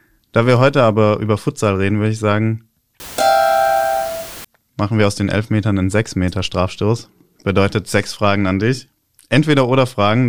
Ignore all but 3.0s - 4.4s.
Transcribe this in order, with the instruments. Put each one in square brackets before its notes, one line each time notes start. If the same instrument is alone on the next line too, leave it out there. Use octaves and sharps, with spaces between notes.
[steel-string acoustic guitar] E5 F5 [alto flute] G5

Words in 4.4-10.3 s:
machen wir aus den Elfmetern einen Sechs-Meter Strafstoß. Bedeutet sechs Fragen an dich. Entweder oder Fragen.